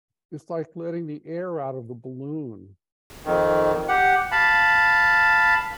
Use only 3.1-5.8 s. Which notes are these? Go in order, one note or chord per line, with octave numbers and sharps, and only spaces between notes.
F2 D#3
G4 F#5
F5 A5 B5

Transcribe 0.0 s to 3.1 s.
it's like letting the air out of the balloon